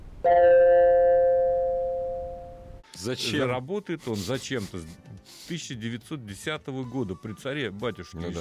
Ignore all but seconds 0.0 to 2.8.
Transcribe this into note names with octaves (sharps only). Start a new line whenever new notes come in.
C5 F5